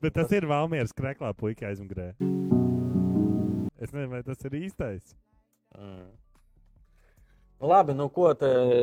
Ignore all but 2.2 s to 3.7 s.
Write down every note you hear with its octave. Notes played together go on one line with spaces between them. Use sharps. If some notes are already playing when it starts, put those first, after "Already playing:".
Already playing: C#3 F#3
F#2 B2
F#2
G#2
G#2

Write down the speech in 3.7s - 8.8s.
Es nezinu, vai tas ir īstais. Mm. Labi, nu ko te,